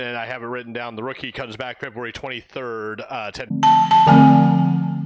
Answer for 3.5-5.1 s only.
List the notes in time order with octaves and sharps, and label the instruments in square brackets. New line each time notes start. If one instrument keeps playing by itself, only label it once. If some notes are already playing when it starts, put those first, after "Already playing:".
Already playing: [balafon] D3 F3 A3 C4
A5
A5
D3 F3 A3 C4 G#5